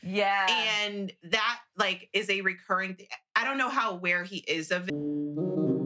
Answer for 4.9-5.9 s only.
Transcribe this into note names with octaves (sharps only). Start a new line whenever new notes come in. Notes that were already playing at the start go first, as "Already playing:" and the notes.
Already playing: D3
D#3
F#3
D#3
C3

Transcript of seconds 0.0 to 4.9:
Yeah. and that like is a recurring th- i don't know how aware he is of